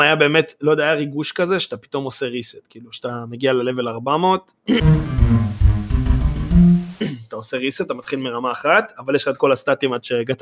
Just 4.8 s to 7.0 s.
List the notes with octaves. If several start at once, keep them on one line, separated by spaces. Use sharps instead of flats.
D#3
D3
C3
A#2
G#2
G#2
C3
C3
D3
D3
F3